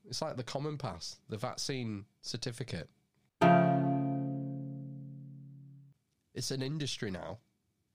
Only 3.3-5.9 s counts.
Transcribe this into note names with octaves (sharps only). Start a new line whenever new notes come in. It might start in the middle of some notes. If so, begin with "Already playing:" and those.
C#3 F3 A3 G5